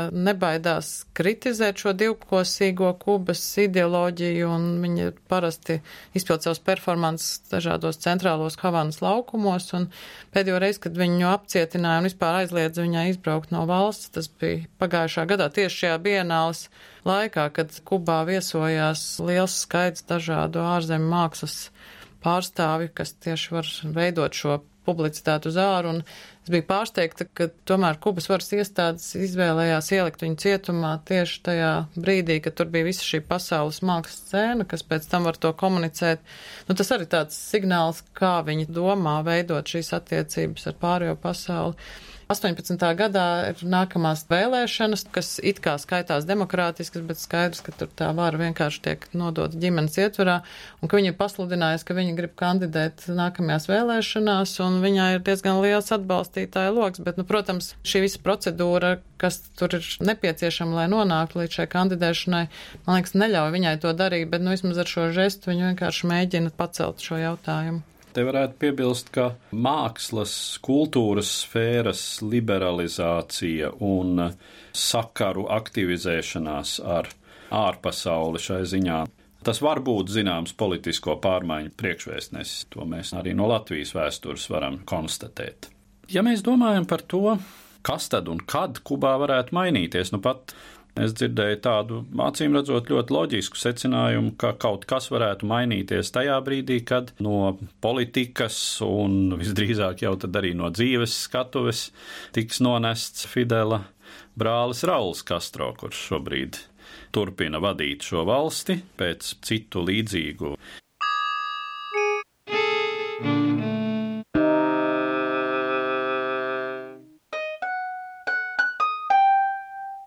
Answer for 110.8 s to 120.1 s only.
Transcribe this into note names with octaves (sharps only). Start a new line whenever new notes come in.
D6 D#6 G#6
G#4 C#7 D#7
G#4 A4
A#2 D3 D4
A3
C3 D#4
D#5
F#5
F#5
F#6
D#6
G5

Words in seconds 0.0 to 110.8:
nebaidās kritizēt šo divkosīgo Kubas ideoloģiju, un viņa parasti izpild savus performances dažādos centrālos Havanas laukumos, un pēdējo reizi, kad viņu apcietināja un vispār aizliedza viņai izbraukt no valsts, tas bija pagājušā gadā tieši šajā bienāls laikā, kad Kubā viesojās liels skaits dažādu ārzemju mākslas pārstāvi, kas tieši var veidot šo publicitātu uz āru, un es biju pārsteigta, ka tomēr Kubas varas iestādes izvēlējās ielikt viņu cietumā tieši tajā brīdī, kad tur bija visa šī pasaules mākslas scēna, kas pēc tam var to komunicēt. Nu, tas arī tāds signāls, kā viņi domā veidot šīs attiecības ar pārējo pasauli. 18. gadā ir nākamās vēlēšanas, kas it kā skaitās demokrātiskas, bet skaidrs, ka tur tā vara vienkārši tiek nodota ģimenes ietvarā, un ka viņa ir pasludinājusi, ka viņa grib kandidēt nākamajās vēlēšanās, un viņai ir diezgan liels atbalstītāja loks, bet, nu, protams, šī visa procedūra, kas tur ir nepieciešama, lai nonāktu līdz šai kandidēšanai, man liekas, neļauj viņai to darīt, bet, nu, vismaz ar šo žestu viņa vienkārši mēģina pacelt šo jautājumu. Te varētu piebilst, ka mākslas, kultūras sfēras liberalizācija un sakaru aktivizēšanās ar ārpasauli šai ziņā. Tas var būt zināms politisko pārmaiņu priekšvēstnesis. To mēs arī no Latvijas vēstures varam konstatēt. Ja mēs domājam par to, kas tad un kad Kubā varētu mainīties, nu pat Es dzirdēju tādu acīm redzot ļoti loģisku secinājumu, ka kaut kas varētu mainīties tajā brīdī, kad no politikas un visdrīzāk jau tad arī no dzīves skatuves tiks nonests Fidela brālis Rauls Castro, kurš šobrīd turpina vadīt šo valsti pēc citu līdzīgu